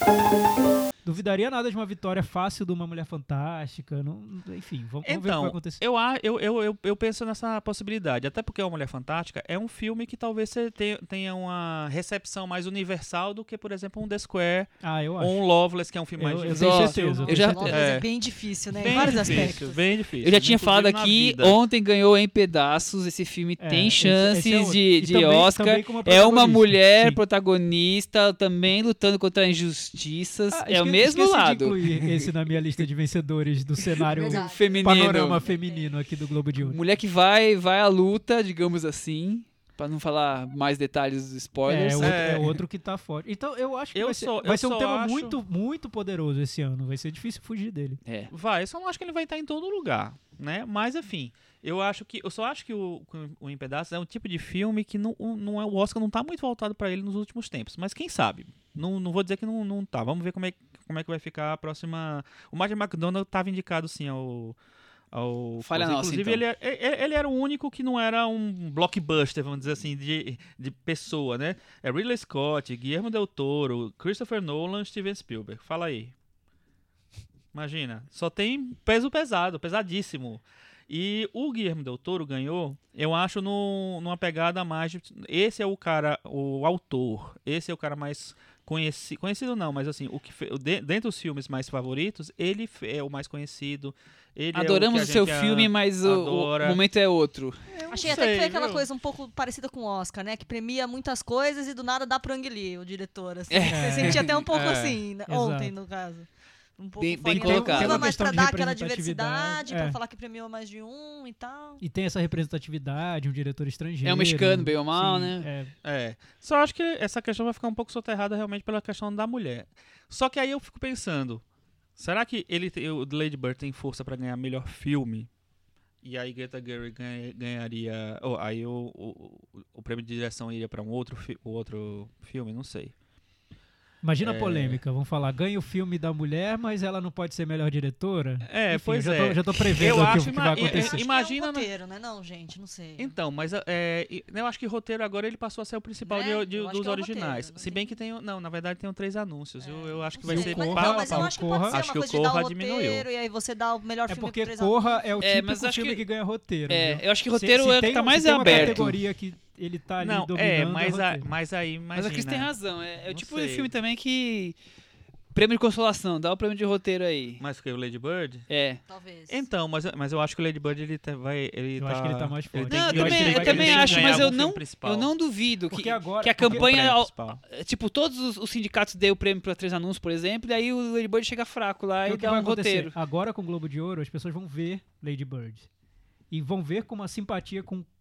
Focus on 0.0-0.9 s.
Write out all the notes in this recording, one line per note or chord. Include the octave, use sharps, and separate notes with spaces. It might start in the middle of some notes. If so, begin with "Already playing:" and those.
F5
G#3 G#5
A5
G#5
G#3
A5
C4
D5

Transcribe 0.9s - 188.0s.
duvidaria nada de uma vitória fácil de uma mulher fantástica. Não, enfim, vamos, vamos ver o que vai Então, acontecer. eu, a- eu, eu, eu, eu penso nessa possibilidade. Até porque A Mulher Fantástica é um filme que talvez você tenha, uma recepção mais universal do que, por exemplo, um The Square Ah, eu acho. ou um Loveless, que é um filme Eu- mais eu difícil. tenho Ó, certeza. eu tenho já- É. é bem difícil, né? Bem em vários difícil, aspectos. Bem difícil. Eu já tinha Inclusive falado aqui, ontem ganhou em pedaços. Esse filme É, tem esse- chances esse é outro. de, de também- Oscar. também é uma mulher Sim. protagonista também lutando contra injustiças. Ah, é o esque- mesmo esqueci de lado. incluir esse na minha lista de vencedores do cenário. Feminino. panorama feminino aqui do Globo de Ouro. Mulher que vai, vai à luta, digamos assim. Pra não falar mais detalhes dos spoilers. é outro, É. é outro que tá forte. Então eu acho que Eu vai ser, só- vai eu ser um tema acho- muito, muito poderoso esse ano. Vai ser difícil fugir dele. É. Vai, eu só não acho que ele vai estar em todo lugar, né? Mas enfim, eu acho que eu só acho que o, o Em Pedaços é um tipo de filme que não, não é o Oscar não tá muito voltado para ele nos últimos tempos, mas quem sabe? Não, não vou dizer que não, não tá. Vamos ver como é, como é que vai ficar a próxima. O Martin McDonald estava indicado sim ao ao Falha coisa. nossa, Inclusive então. ele, é- ele, ele era o único que não era um blockbuster, vamos dizer assim, de, de pessoa, né? É Ridley Scott, Guillermo del Toro, Christopher Nolan, Steven Spielberg. Fala aí. Imagina, só tem peso pesado, pesadíssimo. E o Guilherme Del Toro ganhou, eu acho, no, numa pegada mais. de- esse é o cara, o autor, esse é o cara mais conhecido. Conhecido não, mas assim, o que fe- o de- dentre os filmes mais favoritos, ele é o mais conhecido. Ele é Adoramos o, o, seu gente a- filme, mas o, momento é outro. Eu Achei não até que sei, foi aquela viu? coisa um pouco parecida com o Oscar, né? Que premia muitas coisas e do nada dá pro Ang Lee, o diretor. Assim. É. Você sentia até um pouco É, assim, né? exato. ontem, no caso. Um pouco Bem- bem colocado. curva, Tem uma mas de dar aquela diversidade, é. pra falar que premiou mais de um e tal. E tem essa representatividade, um diretor estrangeiro. É um mexicano, bem ou mal, Sim, né? é. É. Só acho que essa questão vai ficar um pouco soterrada realmente pela questão da mulher. Só que aí eu fico pensando, será que ele o Lady Bird tem força pra ganhar melhor filme? E aí Greta Gerwig ganha- ganharia, ou aí o, o, o prêmio de direção iria pra um outro, fi- o outro filme, não sei. Imagina É. a polêmica, vamos falar, ganha o filme da mulher, mas ela não pode ser melhor diretora? É, Enfim, pois já é. Tô, já tô prevendo Eu acho o que ima- vai eu- eu acontecer. Acho que Imagina, é um roteiro, né? Não, gente, não sei. Então, mas é, eu acho que roteiro agora ele passou a ser o principal Né? de- de- dos que é originais. roteiro, Se bem que tem, não, na verdade tem três anúncios. eu, eu acho que vai ser Corra, não, mas eu acho que Corra. pode ser Acho uma que o coisa de dar o Corra diminuiu. roteiro e aí você dá o melhor É filme porque com três Corra anúncios. é o É, típico mas acho filme que... que- ganha roteiro. É, eu acho que roteiro é o tem que tá mais aberto. categoria que ele tá ali Não, dominando, é, mas, a- mas aí, imagina. Mas a Cris tem razão. É, é o tipo de sei. filme também que. Prêmio de consolação, dá o prêmio de roteiro aí. Mas que o Lady Bird? É. Talvez. Então, mas, mas eu acho que o Lady Bird ele tá- vai. Ele Eu tá, acho que ele tá mais forte. Não, eu também, que ele eu também acho, mas eu não, eu não duvido que, agora- que a porque- campanha. Tipo, todos os, os sindicatos deu o prêmio para três anúncios, por exemplo, e aí o Lady Bird chega fraco lá e que dá um roteiro. Agora com o Globo de Ouro, as pessoas vão ver Lady Bird. E vão ver com uma simpatia, com